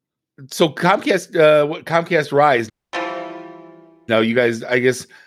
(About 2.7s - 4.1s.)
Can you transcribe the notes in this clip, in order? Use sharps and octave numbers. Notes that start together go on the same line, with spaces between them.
E3 F3 G3